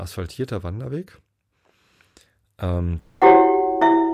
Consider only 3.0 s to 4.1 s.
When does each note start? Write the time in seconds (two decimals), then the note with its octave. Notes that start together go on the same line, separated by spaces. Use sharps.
3.22 E4 F#4 G4 C#5 F#5
3.81 E4 E5